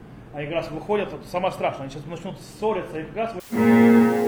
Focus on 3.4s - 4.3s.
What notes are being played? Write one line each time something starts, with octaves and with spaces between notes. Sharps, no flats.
A#2 F3 C4 F4 G#4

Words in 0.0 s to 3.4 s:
Они как раз выходят, это самое страшное, они сейчас начнут ссориться и как раз в